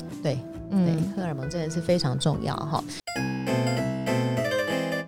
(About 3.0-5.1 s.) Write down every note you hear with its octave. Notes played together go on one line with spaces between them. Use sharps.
F5
C2 G#5
B2 A3 C4
F5
C2 E5
B2 A3 C4 E5
G#2 E5
D5
C5
D5
E3 G#3 C4
D5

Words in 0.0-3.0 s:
对对，嗯荷尔蒙真的是非常重要哈，